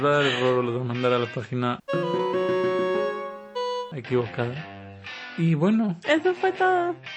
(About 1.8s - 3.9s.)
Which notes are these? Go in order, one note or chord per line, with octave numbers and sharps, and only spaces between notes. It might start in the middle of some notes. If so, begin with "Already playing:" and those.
F3 C#5
B4
F#3
B4
F#3 C#5
F#3
F#3
F#3
G#3
B4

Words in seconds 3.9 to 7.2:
equivocada. Y bueno. Eso fue todo.